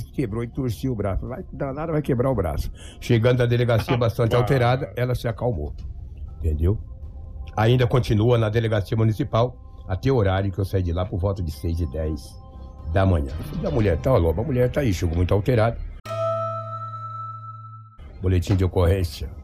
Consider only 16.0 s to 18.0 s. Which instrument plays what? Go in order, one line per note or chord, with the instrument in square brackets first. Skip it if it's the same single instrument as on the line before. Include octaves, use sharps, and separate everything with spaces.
[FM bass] A2 [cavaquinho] D#5 E5 [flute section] E6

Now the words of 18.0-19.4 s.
Boletim de ocorrência,